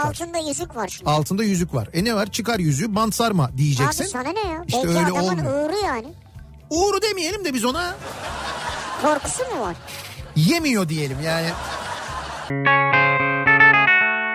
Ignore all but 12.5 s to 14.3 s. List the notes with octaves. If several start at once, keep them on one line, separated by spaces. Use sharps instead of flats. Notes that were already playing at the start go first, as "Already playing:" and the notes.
Already playing: C#3
C#4 C#5
C#3 C5
C#3
C#3 A4
A4
A3 G#4
F#4
A3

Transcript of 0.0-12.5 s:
altında yüzük var şimdi. Altında yüzük var. E ne var çıkar yüzüğü bant sarma diyeceksin. Abi sana ne ya? İşte Belki öyle adamın olmuyor. uğru yani. Uğru demeyelim de biz ona Korkusu mu var? yemiyor diyelim yani.